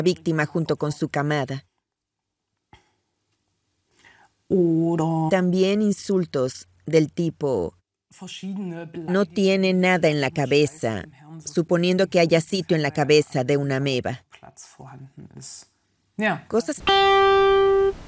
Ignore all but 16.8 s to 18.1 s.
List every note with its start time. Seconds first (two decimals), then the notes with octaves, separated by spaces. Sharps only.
16.89 G4